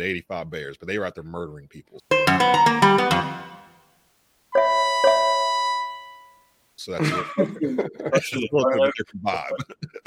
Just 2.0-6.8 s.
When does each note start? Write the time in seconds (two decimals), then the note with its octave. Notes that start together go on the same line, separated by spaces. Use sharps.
2.11 C5
2.27 F#2
2.40 B3
2.54 A#5
2.66 A#3
2.82 G3
2.98 B3
3.11 F2
4.55 C#5 E5 B5
5.04 C#5 E5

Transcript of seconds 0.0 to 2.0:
the 85 Bears, but they were out there murdering people.